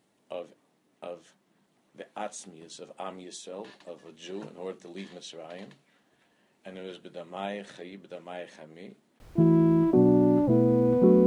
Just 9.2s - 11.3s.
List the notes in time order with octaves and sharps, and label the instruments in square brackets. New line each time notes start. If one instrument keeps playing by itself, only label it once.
[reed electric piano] E3 A3 F#4 [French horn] E4
[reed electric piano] B2 F#3 B3 F#4 [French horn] D4
[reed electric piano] B2 A3 E4 [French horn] B3
[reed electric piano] F#3 A3 D4 F#4